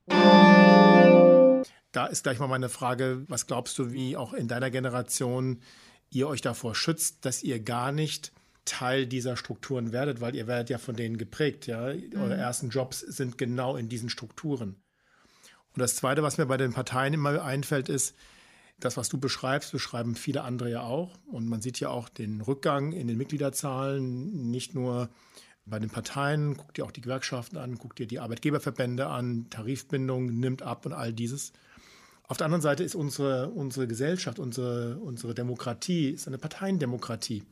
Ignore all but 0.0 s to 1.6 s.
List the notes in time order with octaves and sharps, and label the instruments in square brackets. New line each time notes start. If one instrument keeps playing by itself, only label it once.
[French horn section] F3 [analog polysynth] G3 G#3 [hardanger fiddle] D4
[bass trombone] C4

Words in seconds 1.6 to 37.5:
Da ist gleich mal meine Frage, was glaubst du, wie auch in deiner Generation ihr euch davor schützt, dass ihr gar nicht Teil dieser Strukturen werdet, weil ihr werdet ja von denen geprägt, ja. Mhm. Eure ersten Jobs sind genau in diesen Strukturen. Und das Zweite, was mir bei den Parteien immer einfällt, ist, das, was du beschreibst, beschreiben viele andere ja auch. Und man sieht ja auch den Rückgang in den Mitgliederzahlen, nicht nur bei den Parteien, guckt dir auch die Gewerkschaften an, guckt dir die Arbeitgeberverbände an, Tarifbindung nimmt ab und all dieses. Auf der anderen Seite ist unsere, unsere Gesellschaft, unsere, unsere Demokratie, ist eine Parteiendemokratie.